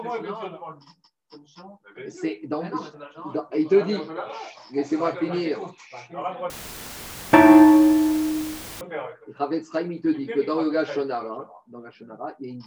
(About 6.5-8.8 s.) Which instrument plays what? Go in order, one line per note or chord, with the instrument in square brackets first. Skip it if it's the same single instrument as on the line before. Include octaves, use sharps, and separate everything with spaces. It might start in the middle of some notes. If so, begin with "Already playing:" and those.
[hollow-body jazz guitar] D#4 E4 C#5 G5 A5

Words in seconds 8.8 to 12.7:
Chaim, il te dit que dans le Lachonara, dans la Shonara, il y a une